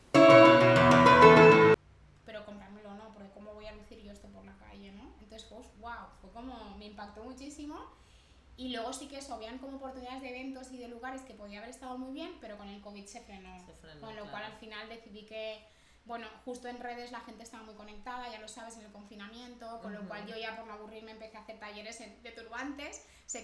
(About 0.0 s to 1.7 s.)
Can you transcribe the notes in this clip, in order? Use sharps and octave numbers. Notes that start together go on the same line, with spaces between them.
E4 C#5
B2 C#5
B2
B2
E2
E2
E2 B4
E3 A4
A2 A4
A2